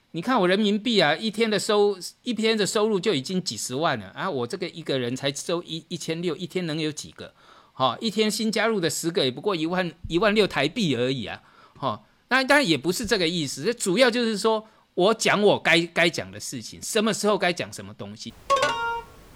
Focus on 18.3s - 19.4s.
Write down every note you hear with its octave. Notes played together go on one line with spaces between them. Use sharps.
C#5
C5
D4
A#4